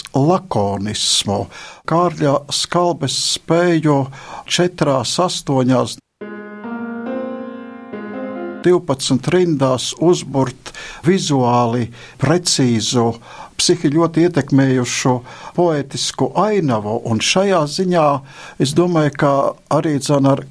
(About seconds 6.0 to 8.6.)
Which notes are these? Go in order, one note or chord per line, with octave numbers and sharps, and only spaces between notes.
G#3
A#3
C4
G#3
C4
F4